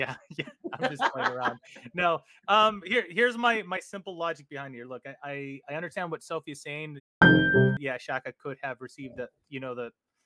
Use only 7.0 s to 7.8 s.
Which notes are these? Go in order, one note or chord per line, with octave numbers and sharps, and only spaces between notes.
F1 F2 D#3 G6
C3 G3